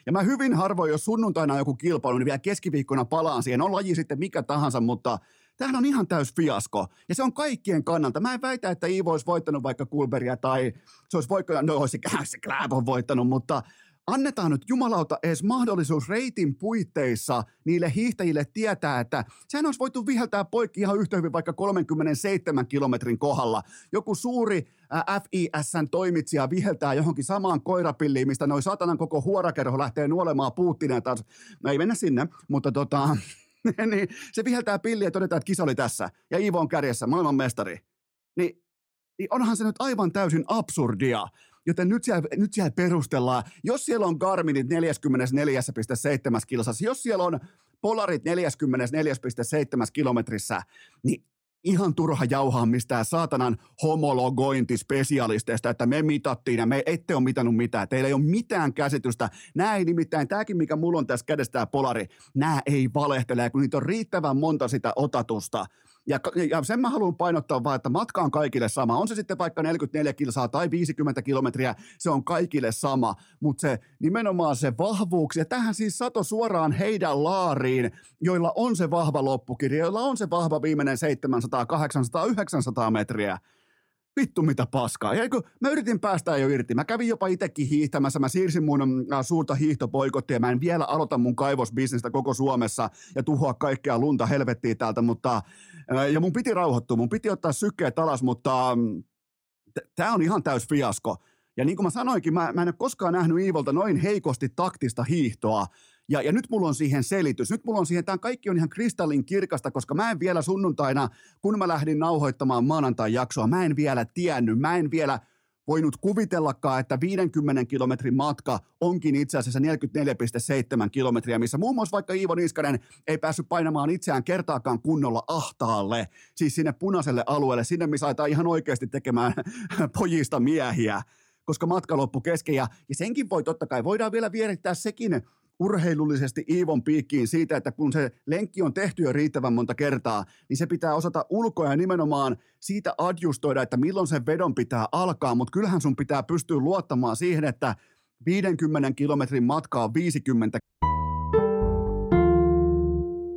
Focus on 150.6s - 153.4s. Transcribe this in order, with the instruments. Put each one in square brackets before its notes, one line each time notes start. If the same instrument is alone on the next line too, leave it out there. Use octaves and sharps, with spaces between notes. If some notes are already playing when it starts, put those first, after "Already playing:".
[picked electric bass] D#2 [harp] B5
[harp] G3 A4
[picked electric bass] G#1 E2
G1
[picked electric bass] D2 D#3 F3 [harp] F4